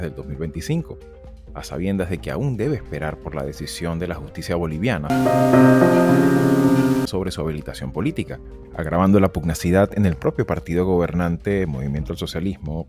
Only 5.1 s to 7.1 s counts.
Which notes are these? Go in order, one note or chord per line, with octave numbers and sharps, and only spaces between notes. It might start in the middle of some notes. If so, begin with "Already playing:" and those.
Already playing: C3 F5
C3 D#5
C3 D#5
F3 D#5
C#3
C#3
C3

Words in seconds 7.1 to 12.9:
sobre su habilitación política, agravando la pugnacidad en el propio partido gobernante Movimiento al Socialismo